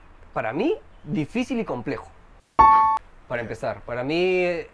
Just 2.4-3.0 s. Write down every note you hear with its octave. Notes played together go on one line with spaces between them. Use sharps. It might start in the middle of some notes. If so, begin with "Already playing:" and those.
A5 C#6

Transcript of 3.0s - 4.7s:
para empezar. Para mí,